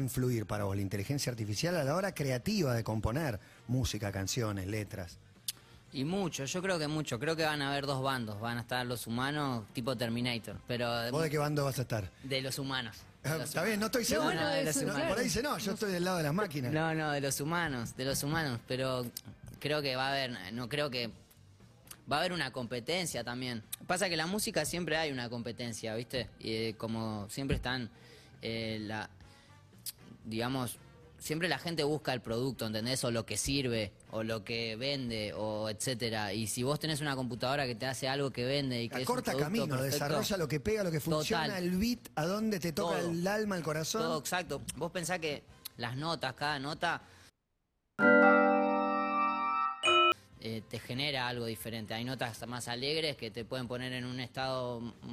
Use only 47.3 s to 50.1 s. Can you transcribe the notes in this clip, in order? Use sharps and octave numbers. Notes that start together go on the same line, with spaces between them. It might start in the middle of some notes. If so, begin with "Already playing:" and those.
G#3 B3 D4 F6 G6 B6
G5 A#5 D6 E6
F4 D#5 E6 D#7 F#7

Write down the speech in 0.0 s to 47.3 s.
influir para vos la inteligencia artificial a la hora creativa de componer música, canciones, letras? Y mucho, yo creo que mucho. Creo que van a haber dos bandos. Van a estar los humanos tipo Terminator, pero ¿Vos de qué bando vas a estar? de los humanos. Ah, Está bien, no estoy seguro. No, de los humanos. Por ahí dice, no, yo estoy del lado de las máquinas. No, no, de los humanos, de los humanos, pero creo que va a haber, no creo que va a haber una competencia también. Pasa que la música siempre hay una competencia, ¿viste? Y eh, como siempre están eh, la digamos, siempre la gente busca el producto, ¿entendés? O lo que sirve, o lo que vende, o etcétera. Y si vos tenés una computadora que te hace algo que vende y que es un Acorta camino, perfecto, desarrolla lo que pega, lo que funciona, Total. el beat, a dónde te toca Todo. el alma, el corazón. Todo exacto. Vos pensás que las notas, cada nota